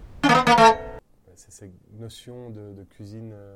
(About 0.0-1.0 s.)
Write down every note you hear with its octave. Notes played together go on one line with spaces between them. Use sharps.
C#4
A#3
B3
A#3
A3